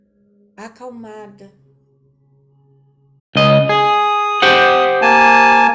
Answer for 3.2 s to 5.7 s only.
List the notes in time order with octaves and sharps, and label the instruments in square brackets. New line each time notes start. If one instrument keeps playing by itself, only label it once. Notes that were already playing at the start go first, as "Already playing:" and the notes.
[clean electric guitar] C#2 D#5
[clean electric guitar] G#4 [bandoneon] D#6
[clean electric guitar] G4 C5 F#5
[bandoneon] A#3 G#5 A5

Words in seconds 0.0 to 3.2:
acalmada.